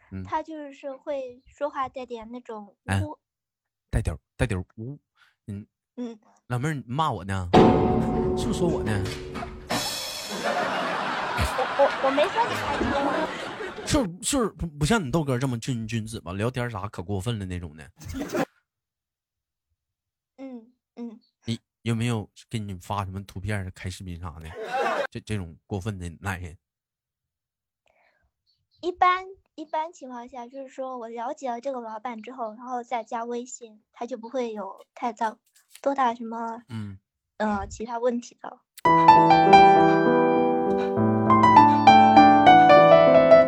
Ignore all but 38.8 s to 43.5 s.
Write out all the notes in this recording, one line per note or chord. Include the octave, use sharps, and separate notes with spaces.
E3 B5
A5
E3
G5
G3
G5
E3
B3
B3
G3
A2
A2 C6
B5
D4 A5
A3 G5
D4 G5
E3 F#5
D5
E3
E5
C4
E5
E5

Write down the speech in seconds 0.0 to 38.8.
他就是会说话带点那种污，带点带点污，嗯嗯，老妹儿你骂我呢？是不是说我呢？我我我没说你开车。是是不不像你豆哥这么君君子吧？聊天啥可过分了那种的。嗯嗯。你有没有给你发什么图片、开视频啥的？这这种过分的男人？一般一般情况下，就是说我了解了这个老板之后，然后再加微信，他就不会有太大多大什么嗯呃其他问题的。